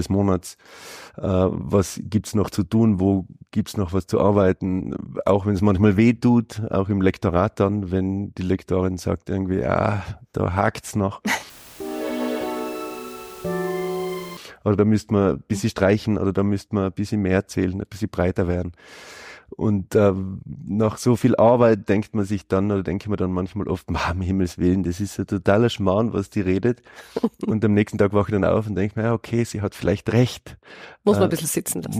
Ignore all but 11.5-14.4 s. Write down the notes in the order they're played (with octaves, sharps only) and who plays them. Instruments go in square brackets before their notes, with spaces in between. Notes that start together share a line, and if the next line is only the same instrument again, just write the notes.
[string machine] B3 A4 C#5 [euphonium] D#4 [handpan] G4
[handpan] F#4 A4 [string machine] E6
[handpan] F3 A4 D5 [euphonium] F#4 [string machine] C6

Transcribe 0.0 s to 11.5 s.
des Monats, äh, was gibt's noch zu tun, wo gibt's noch was zu arbeiten, auch wenn es manchmal weh tut, auch im Lektorat dann, wenn die Lektorin sagt irgendwie, ah, da hakt's noch